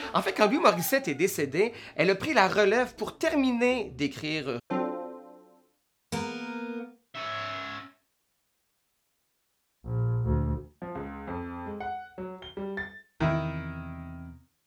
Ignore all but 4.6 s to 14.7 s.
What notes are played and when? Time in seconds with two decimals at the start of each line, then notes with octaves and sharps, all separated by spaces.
4.70 F#3 C4 D4 F4 A4 C5
6.12 A#3 B3 A#4
7.15 C#4 E5
9.85 A#1
10.24 D2
10.82 F3
10.95 C#2
11.27 F2
11.66 G#3
11.80 F#5
12.18 F#3
12.42 G7
12.57 G3
12.77 A6
13.20 E2 C3 D#3 E4